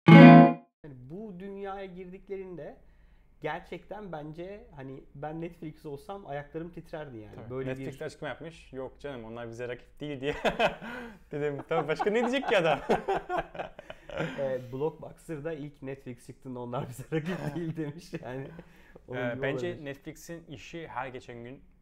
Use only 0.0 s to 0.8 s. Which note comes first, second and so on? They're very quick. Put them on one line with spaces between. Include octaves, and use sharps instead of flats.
E3 A3 C#4 B3 F4